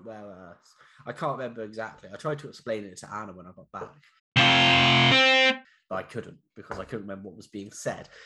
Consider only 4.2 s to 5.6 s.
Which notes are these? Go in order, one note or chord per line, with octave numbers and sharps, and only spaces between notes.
C3 F4
C4